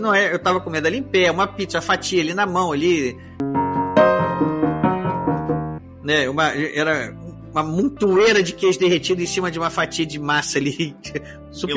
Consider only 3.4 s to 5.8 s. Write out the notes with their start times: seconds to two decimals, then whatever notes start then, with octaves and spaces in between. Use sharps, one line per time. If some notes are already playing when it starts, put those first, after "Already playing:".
Already playing: C#3
3.54 F#2
3.75 F#2
3.97 F#3 C5 D#5
4.19 F1
4.41 D#3
4.63 D#2
4.84 F#3
5.05 F1
5.27 D#2
5.49 D#2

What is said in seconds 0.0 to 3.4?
Não é, eu tava comendo ali em pé, uma pizza, uma fatia ali na mão ali,